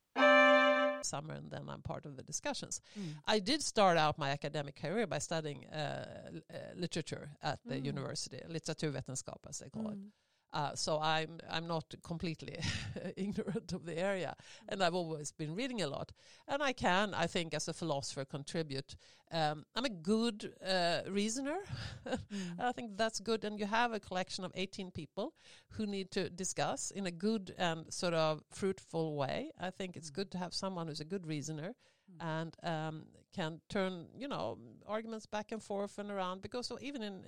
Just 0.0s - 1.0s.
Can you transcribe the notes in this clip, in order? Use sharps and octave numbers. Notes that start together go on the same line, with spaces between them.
C4 D5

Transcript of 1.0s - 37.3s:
summer, and then I'm part of the discussions. Mm. I did start out my academic career by studying uh, uh, literature at the mm. university, litteraturvetenskap as they call mm. it. Uh, so I'm I'm not completely ignorant of the area, and I've always been reading a lot, and I can I think as a philosopher contribute. Um, I'm a good uh, reasoner. mm. I think that's good, and you have a collection of 18 people who need to discuss in a good and sort of fruitful way. I think it's good to have someone who's a good reasoner. And um, can turn you know arguments back and forth and around because so even in